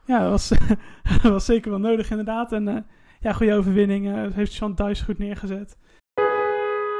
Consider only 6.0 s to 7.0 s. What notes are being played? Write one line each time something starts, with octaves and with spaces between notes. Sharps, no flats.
G#4 B4